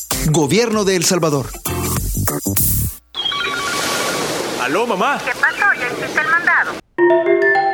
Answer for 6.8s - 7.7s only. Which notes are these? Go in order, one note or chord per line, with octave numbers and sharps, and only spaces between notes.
F4
E5
G4
A6
G5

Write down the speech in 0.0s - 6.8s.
Gobierno de El Salvador. Aló, mamá. ¿Qué pasó? ¿Ya hiciste el mandado?